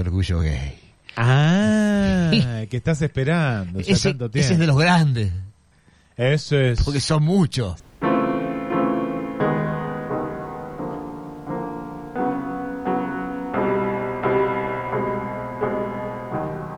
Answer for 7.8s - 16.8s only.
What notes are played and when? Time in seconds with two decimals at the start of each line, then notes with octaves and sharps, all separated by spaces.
8.02 C#3 E3 A3 C4 F4
8.70 C#3 E3 A3 C4 F4
9.40 D#2 D#3 G#3 B3
10.09 D#2 D#3 G#3 B3
10.78 D3 F3 A#3
11.47 D3 F3 A#3
12.15 C#3 F#3 B3
12.85 C#3 F#3 B3
13.54 C2 B2 G3
14.23 C2 B2 G3
14.92 C2 B2 G#3
15.61 C2 B2 G#3
16.31 D#2 D#3 F#3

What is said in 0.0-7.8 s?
orgullo gay. Ah, que estás esperando ya Ese, tanto tiempo. ese es de los grandes. Eso es. Porque son muchos.